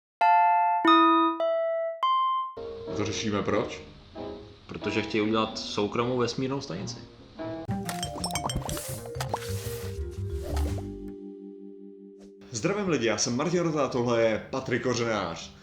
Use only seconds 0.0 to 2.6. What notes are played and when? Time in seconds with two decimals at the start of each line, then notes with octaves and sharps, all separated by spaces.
0.21 F5 A5
0.85 E4 D#6
1.40 E5
2.03 C6